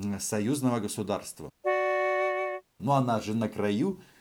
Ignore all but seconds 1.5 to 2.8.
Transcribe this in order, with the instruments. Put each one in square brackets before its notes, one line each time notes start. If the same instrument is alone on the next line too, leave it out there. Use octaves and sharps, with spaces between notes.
[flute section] F#4 D5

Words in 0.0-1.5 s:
союзного государства.